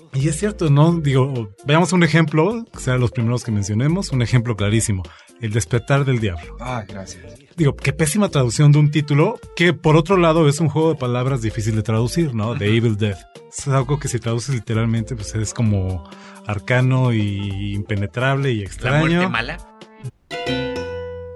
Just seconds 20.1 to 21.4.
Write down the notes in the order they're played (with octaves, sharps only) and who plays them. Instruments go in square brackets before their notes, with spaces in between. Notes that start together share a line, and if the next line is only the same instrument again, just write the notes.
[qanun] B4 F5 B5
[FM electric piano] C#2 C3 C4 [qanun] B4 G5 A5
[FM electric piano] F2 [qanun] B4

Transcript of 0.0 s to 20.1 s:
Y es cierto, ¿no? Digo, veamos un ejemplo, que sean los primeros que mencionemos, un ejemplo clarísimo, El despertar del diablo. Ay, gracias. Digo, qué pésima traducción de un título que por otro lado es un juego de palabras difícil de traducir, ¿no? The Evil Dead. Es algo que si traduces literalmente pues es como arcano y impenetrable y La extraño. muerte mala,